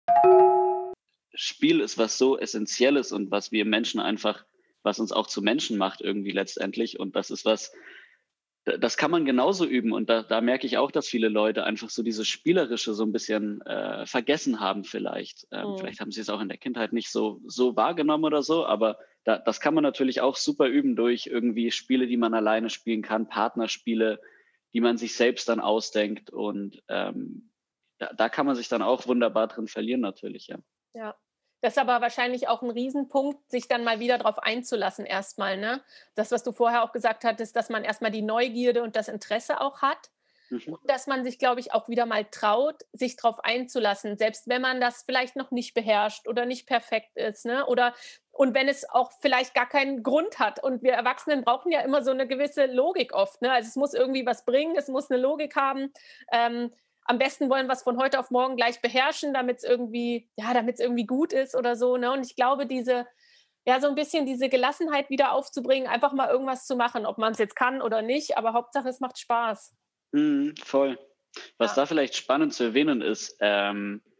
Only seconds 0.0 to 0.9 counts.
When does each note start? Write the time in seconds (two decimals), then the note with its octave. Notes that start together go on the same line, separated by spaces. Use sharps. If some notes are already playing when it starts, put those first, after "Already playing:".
0.08 F5
0.16 G#5
0.24 F#4
0.32 E5
0.39 G#5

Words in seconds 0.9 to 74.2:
Spiel ist was so Essentielles und was wir Menschen einfach was uns auch zu Menschen macht irgendwie letztendlich. Und das ist was, das kann man genauso üben. Und da, da merke ich auch, dass viele Leute einfach so dieses Spielerische so ein bisschen äh, vergessen haben vielleicht. Ähm, mhm. Vielleicht haben sie es auch in der Kindheit nicht so, so wahrgenommen oder so, aber da, das kann man natürlich auch super üben durch irgendwie Spiele, die man alleine spielen kann, Partnerspiele, die man sich selbst dann ausdenkt. Und ähm, da, da kann man sich dann auch wunderbar drin verlieren natürlich, ja. Ja, das ist aber wahrscheinlich auch ein Riesenpunkt, sich dann mal wieder darauf einzulassen erstmal. Ne? Das, was du vorher auch gesagt hattest, dass man erstmal die Neugierde und das Interesse auch hat. Mhm. Und dass man sich, glaube ich, auch wieder mal traut, sich darauf einzulassen, selbst wenn man das vielleicht noch nicht beherrscht oder nicht perfekt ist. Ne? Oder und wenn es auch vielleicht gar keinen Grund hat. Und wir Erwachsenen brauchen ja immer so eine gewisse Logik oft. Ne? Also es muss irgendwie was bringen, es muss eine Logik haben. Ähm, am besten wollen wir es von heute auf morgen gleich beherrschen, damit es irgendwie, ja, damit es irgendwie gut ist oder so. Ne? Und ich glaube, diese, ja, so ein bisschen diese Gelassenheit wieder aufzubringen, einfach mal irgendwas zu machen, ob man es jetzt kann oder nicht, aber Hauptsache es macht Spaß. Mhm, voll. Was ja. da vielleicht spannend zu erwähnen ist, ähm,